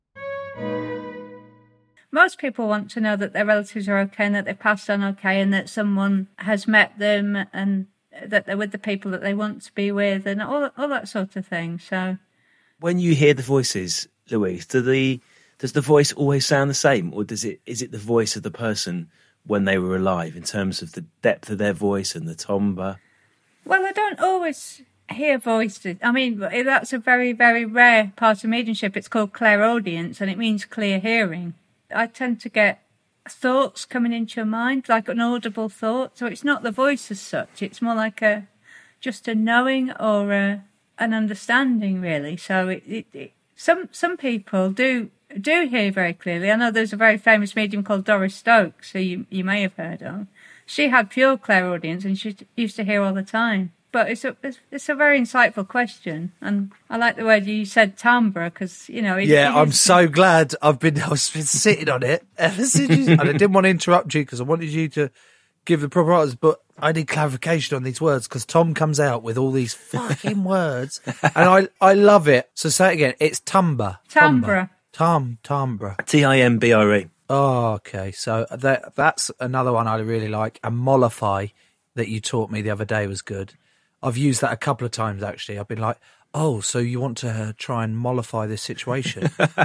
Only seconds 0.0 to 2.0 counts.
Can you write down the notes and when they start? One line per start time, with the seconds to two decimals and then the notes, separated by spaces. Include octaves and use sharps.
0.19 C#5
0.56 A#2 G#3 D#4 B4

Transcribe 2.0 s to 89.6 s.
Most people want to know that their relatives are okay and that they've passed on okay and that someone has met them and that they're with the people that they want to be with and all all that sort of thing. So. When you hear the voices, Louise, do the does the voice always sound the same, or does it is it the voice of the person when they were alive in terms of the depth of their voice and the timbre? Well, I don't always hear voices. I mean, eh, that's a very, very rare part of mediumship. It's called clairaudience, and it means clear hearing. I tend to get thoughts coming into your mind, like an audible thought. So it's not the voice as such. It's more like a just a knowing or a, an understanding, really. So it, it, it, some some people do do hear very clearly. I know there's a very famous medium called Doris Stokes, who you you may have heard of. She had pure clairaudience, and she used to hear all the time. But it's a it's, it's a very insightful question, and I like the word you said timbre because you know. It, yeah, I'm so glad I've been I've been sitting on it ever since. You, and I didn't want to interrupt you because I wanted you to give the proper answers, but I need clarification on these words because Tom comes out with all these fucking words, and I I love it. So say it again. It's timbre. Timbre. Tom timbre. T I M B R E. Oh, okay. So that that's another one I really like. And mollify that you taught me the other day was good. I've used that a couple of times actually. I've been like, "Oh, so you want to uh, try and mollify this situation?"